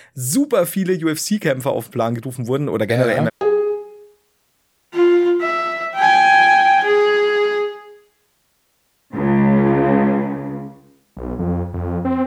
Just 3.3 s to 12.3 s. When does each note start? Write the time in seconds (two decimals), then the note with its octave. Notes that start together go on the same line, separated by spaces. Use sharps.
3.41 G#4
4.94 F4
5.41 E5
5.95 G5 G#5
6.84 G#4
9.12 C#2 C#3
11.17 B1
11.39 F2
11.74 F2
12.05 C4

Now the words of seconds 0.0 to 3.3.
super viele UFC-Kämpfer auf den Plan gerufen wurden oder generell ja.